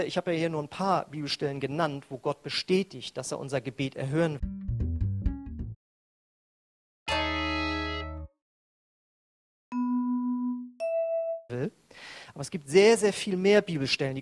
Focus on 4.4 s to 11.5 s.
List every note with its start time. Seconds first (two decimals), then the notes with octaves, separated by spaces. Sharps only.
4.43 G3
4.68 A#2
4.80 E2
5.01 G2
5.26 C#4
5.46 D#2
5.59 A1
7.09 D#2 D#4 G#4 C#5 E5 A5
9.72 B3
10.80 E5